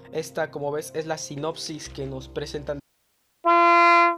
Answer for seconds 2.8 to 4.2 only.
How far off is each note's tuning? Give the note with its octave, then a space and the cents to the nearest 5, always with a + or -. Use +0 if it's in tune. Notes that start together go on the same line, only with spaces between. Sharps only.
F4 -35